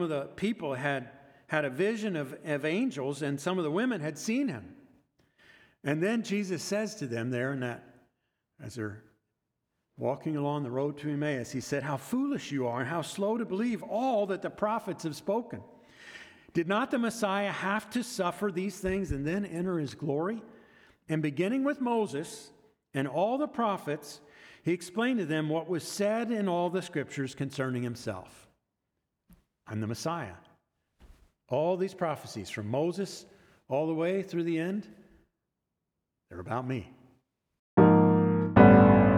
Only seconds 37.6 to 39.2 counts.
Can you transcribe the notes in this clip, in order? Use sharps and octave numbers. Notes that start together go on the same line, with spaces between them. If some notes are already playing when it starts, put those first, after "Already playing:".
G#2 F3 A#3 D#4
A1 G2 D3 G3 B3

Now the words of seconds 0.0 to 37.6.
of the people had had a vision of, of angels and some of the women had seen him. And then Jesus says to them there in that, as they're walking along the road to Emmaus, he said, How foolish you are and how slow to believe all that the prophets have spoken. Did not the Messiah have to suffer these things and then enter his glory? And beginning with Moses and all the prophets, he explained to them what was said in all the scriptures concerning himself. I'm the Messiah. All these prophecies from Moses all the way through the end, they're about me.